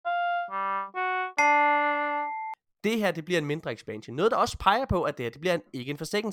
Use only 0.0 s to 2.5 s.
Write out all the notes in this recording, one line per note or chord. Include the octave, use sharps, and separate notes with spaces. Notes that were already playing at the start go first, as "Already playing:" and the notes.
F5
G3
F#4
D4 A5 C7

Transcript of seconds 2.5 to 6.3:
Det her, det bliver en mindre expansion. Noget, der også peger på, at det her, det bliver en, ikke en for second